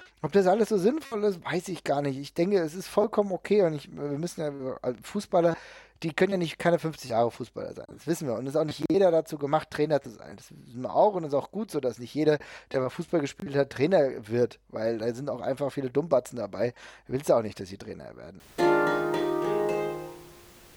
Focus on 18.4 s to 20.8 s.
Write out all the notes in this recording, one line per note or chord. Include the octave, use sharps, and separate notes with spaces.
D#3 G#3 D4 F4
D#4
D#4 G4
D#3 G#3
C5